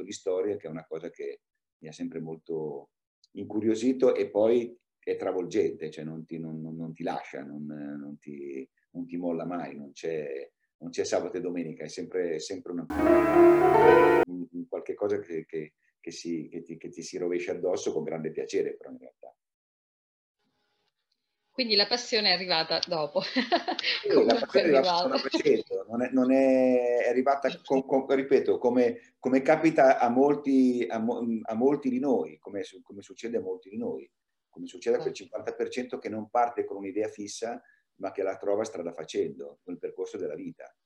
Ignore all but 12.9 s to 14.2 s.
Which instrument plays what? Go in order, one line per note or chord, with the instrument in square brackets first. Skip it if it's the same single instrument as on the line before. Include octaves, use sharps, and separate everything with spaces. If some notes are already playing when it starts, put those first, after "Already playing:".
Already playing: [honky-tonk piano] D2 D3
D#4
E4
F4
F#4
A4
A#4
B4